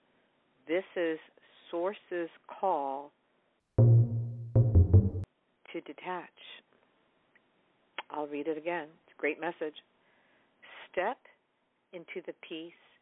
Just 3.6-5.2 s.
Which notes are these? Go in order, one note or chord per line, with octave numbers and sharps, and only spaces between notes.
A#2
A#2
F2
G2